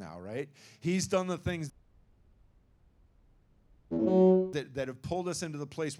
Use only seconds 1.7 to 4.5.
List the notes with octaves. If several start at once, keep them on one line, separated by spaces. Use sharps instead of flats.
E2
A2
F#3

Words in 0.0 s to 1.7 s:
now, right? He's done the things